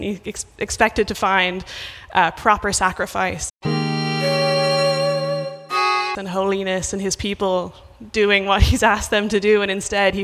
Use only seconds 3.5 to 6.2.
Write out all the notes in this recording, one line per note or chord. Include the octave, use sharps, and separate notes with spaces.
D#3 G#3 A#3 G4 F6
C#5
F#4 G#4 D#6